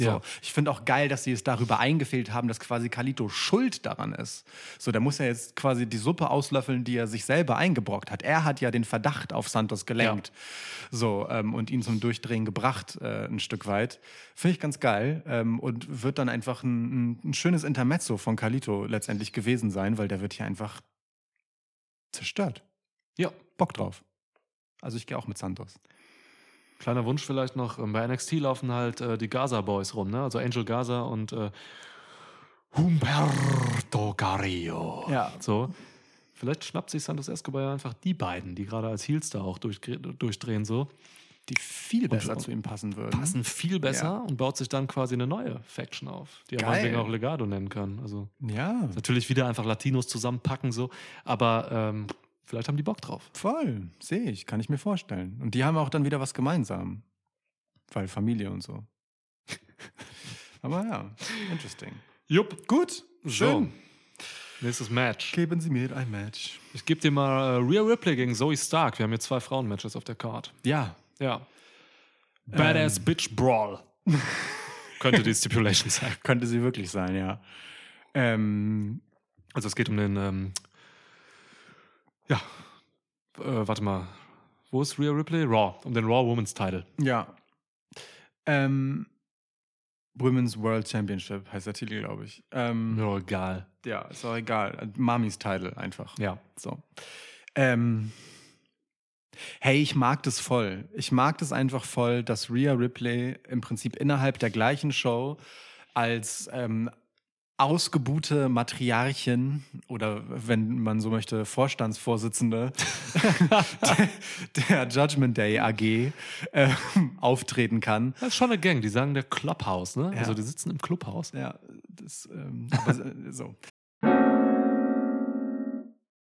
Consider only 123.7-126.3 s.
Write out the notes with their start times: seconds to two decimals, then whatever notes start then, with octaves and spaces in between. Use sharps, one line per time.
124.03 A3 A#3 C4 C#4 D#4 F#4